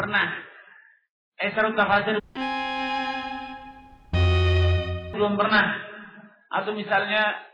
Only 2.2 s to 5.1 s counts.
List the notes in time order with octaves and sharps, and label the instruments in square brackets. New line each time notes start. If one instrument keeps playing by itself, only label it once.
[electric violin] C4 G#5
[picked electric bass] F2 [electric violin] F#4 D#5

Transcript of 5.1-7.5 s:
belum pernah. Atau misalnya